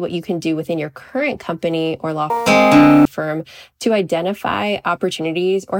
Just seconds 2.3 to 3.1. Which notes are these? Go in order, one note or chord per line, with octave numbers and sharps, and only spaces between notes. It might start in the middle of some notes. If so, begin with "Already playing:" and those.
Already playing: A#3
G#3 C4
D3